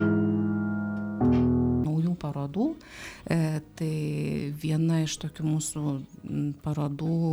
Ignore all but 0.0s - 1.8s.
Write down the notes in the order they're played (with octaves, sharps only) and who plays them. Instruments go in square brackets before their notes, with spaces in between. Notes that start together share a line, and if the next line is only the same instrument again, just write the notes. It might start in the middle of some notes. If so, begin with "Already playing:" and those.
Already playing: [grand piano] G#2 E3 F6
E2 B2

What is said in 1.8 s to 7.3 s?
naujų parodų. Tai viena iš tokių mūsų parodų,